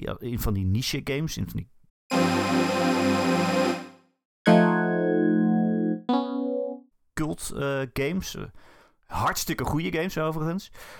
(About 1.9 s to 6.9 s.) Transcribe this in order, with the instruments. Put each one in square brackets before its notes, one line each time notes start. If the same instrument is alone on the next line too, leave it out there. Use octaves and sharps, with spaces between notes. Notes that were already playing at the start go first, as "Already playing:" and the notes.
[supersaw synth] G2 F3 C4 D#7
[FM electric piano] F3 A3 D#4 C5 F#5 G#6
B3 C#4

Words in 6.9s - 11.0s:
cult eh, games. Eh, hartstikke goede games overigens.